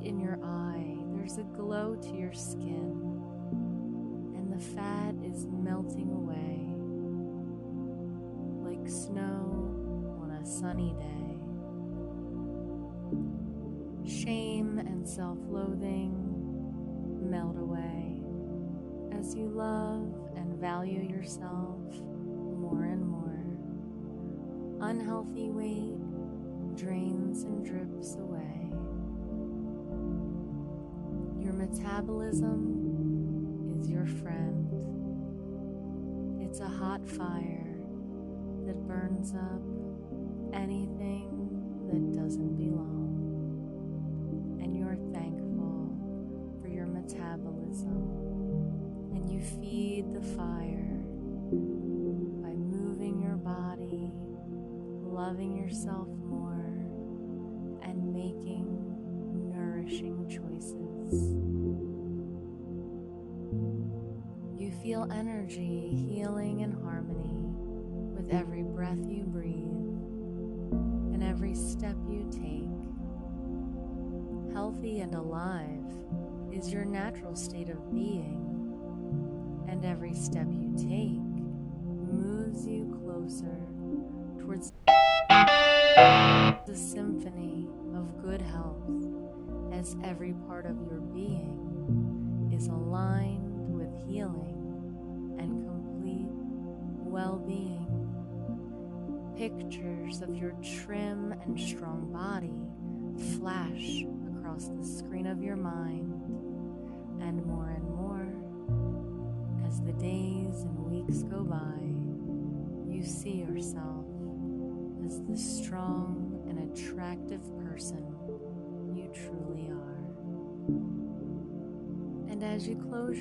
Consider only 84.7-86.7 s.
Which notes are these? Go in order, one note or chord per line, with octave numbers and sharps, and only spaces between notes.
E5 G5
E3 G#3 G5 D#6
D4 D5
D2 A2 B4 D#5 F#5